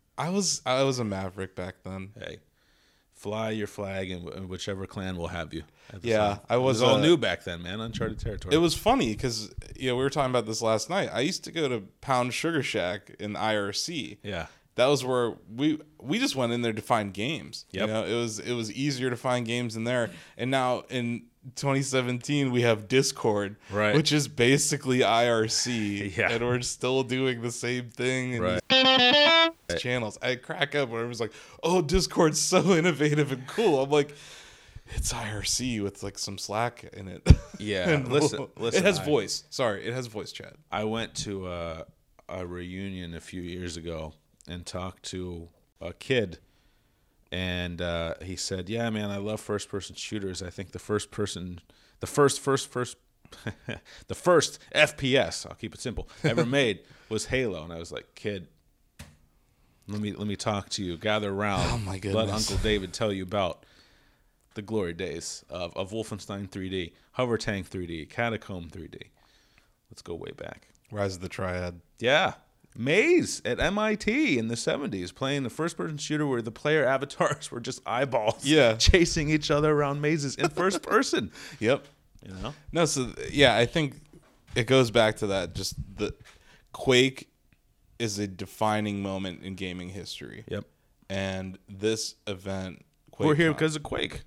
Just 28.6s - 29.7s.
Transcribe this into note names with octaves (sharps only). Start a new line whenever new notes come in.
C4
C4
B3
D4
E4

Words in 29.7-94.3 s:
these channels. I crack up when everyone's like, "Oh, Discord's so innovative and cool." I'm like. It's IRC with like some Slack in it. Yeah, And listen- listen, it has I- voice. Sorry, it has voice chat. I went to a, a reunion a few years ago and talked to a kid, and uh, he said, "Yeah, man, I love first-person shooters. I think the first person, the first, first, first, the first FPS, I'll keep it simple, ever made was Halo, and I was like, "Kid, let me let me talk to you. Gather around. Oh, my Let. Uncle David tell you about the glory days of, of Wolfenstein 3D, Hovertank 3D, Catacomb 3D. Let's go way back. Rise of the Triad. Yeah. Maze at MIT in the 70s playing the first person shooter where the player avatars were just eyeballs Yeah. chasing each other around mazes in first person. Yep. You know? No, so yeah, I think it goes back to that. Just the Quake is a defining moment in gaming history. Yep. And this event, Quake We're here because of Quake.